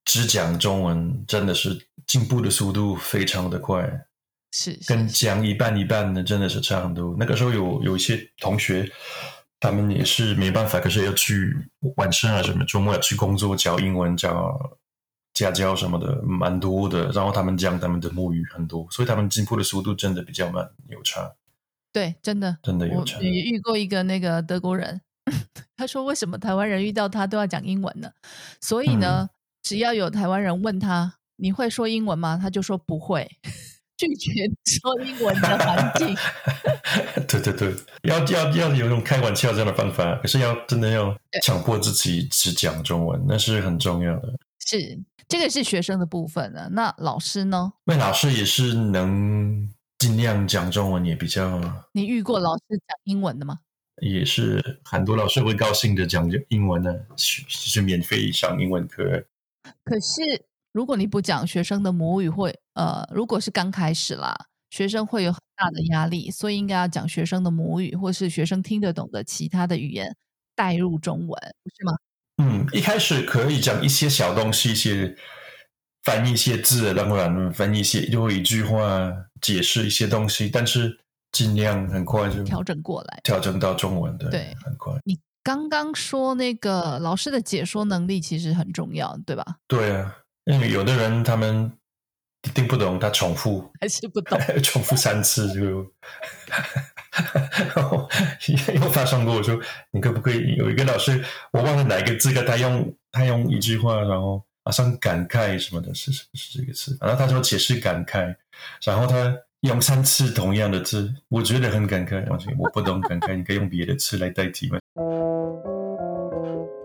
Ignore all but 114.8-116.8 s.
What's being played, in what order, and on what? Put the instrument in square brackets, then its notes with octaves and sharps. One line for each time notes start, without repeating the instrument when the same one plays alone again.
[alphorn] E3 [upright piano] E5
[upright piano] E5
C5
[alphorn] G3 [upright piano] C#5
[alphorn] F3 [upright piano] F5
[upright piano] C#5
[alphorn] E3 [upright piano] C5
[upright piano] G#4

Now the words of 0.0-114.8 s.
只讲中文真的是进步的速度非常的快，是跟讲一半一半的真的是差很多。那个时候有有一些同学，他们也是没办法，可是要去晚上啊什么周末要去工作教英文教家教什么的蛮多的，然后他们讲他们的母语很多，所以他们进步的速度真的比较慢，有差。对，真的真的有差。也遇过一个那个德国人，他说为什么台湾人遇到他都要讲英文呢？所以呢。只要有台湾人问他你会说英文吗？他就说不会，拒绝说英文的环境。对对对，要要要有种开玩笑这样的方法，可是要真的要强迫自己只讲中文，那是很重要的。是这个是学生的部分呢，那老师呢？那老师也是能尽量讲中文，也比较。你遇过老师讲英文的吗？也是很多老师会高兴的讲英文呢，是是免费上英文课。可是，如果你不讲学生的母语，会呃，如果是刚开始啦，学生会有很大的压力，所以应该要讲学生的母语，或是学生听得懂的其他的语言带入中文，不是吗？嗯，一开始可以讲一些小东西，一些翻译一些字，当然翻译一些就一句话解释一些东西，但是尽量很快就调整过来，调整到中文的，对，很快。你。刚刚说那个老师的解说能力其实很重要，对吧？对啊，因为有的人他们听不懂，他重复还是不懂， 重复三次就又发生过。我说你可不可以有一个老师，我忘了哪一个字，他用他用一句话，然后马上感慨什么的，是是是这个词。然后他说解释感慨，然后他。用三次同样的字，我觉得很感慨。我不懂感慨，你可以用别的词来代替吗？